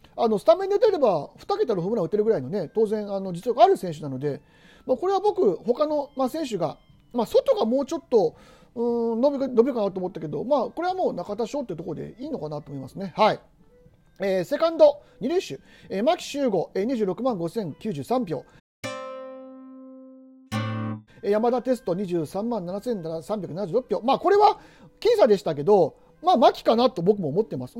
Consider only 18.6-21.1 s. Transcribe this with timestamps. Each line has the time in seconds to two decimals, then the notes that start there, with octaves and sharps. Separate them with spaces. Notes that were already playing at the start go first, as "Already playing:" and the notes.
18.84 C4 D5
20.52 A2 C4 D4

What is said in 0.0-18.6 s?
あのスタメンで出れば2桁のホームランを打てるぐらいのね、当然あの実力ある選手なので、まあ、これは僕、他のま、あ、選手が、まあ、外がもうちょっと、うん伸び伸びるかなと思ったけど、まあ、これはもう中田翔ってところでいいのかなと思いますね。はい。えー、セカンド、二塁手、えー、牧秀悟、えー、26万5093票、